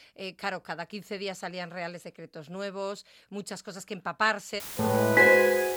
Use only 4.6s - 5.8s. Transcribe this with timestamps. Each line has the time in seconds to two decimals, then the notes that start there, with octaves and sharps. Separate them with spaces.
4.79 A2 G#3 B4
5.17 F#4 C5 G#5 B6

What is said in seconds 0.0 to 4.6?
eh, claro, cada 15 días salían reales decretos nuevos, muchas cosas que empaparse.